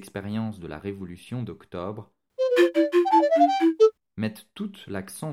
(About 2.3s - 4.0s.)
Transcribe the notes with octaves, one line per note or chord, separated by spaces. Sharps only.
C5
B4
F4
C5
E4 D5
F4
G5
E4 A5
D5
E5
D4
F5
G5
E4
A4